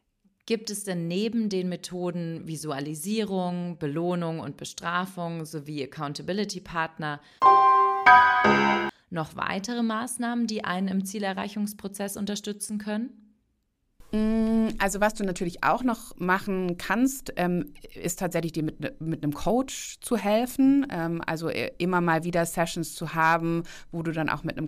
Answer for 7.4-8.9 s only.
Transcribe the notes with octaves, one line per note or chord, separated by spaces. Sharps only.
G4 C6
F#5 B5 D#6 G6 G#6 C#7
C#2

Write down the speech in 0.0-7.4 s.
Gibt es denn neben den Methoden Visualisierung, Belohnung und Bestrafung sowie Accountability Partner